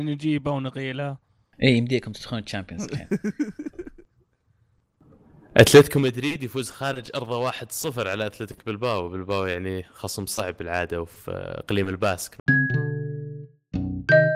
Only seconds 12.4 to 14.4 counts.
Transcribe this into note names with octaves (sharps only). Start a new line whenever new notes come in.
C#3 C4 G#6
B2 D3
B1 F#2
C3 D#3 D#5 G6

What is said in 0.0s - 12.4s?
نجيبه ونقيله اي يمديكم تدخلون ال Champions الحين. أتلتيكو مدريد يفوز خارج أرضه 1-0 على اتلتيك بلباو. بلباو يعني خصم صعب بالعادة وفي إقليم الباسك